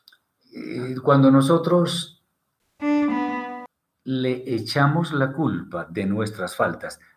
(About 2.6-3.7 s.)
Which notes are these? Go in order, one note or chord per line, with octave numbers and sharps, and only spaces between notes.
D4
B3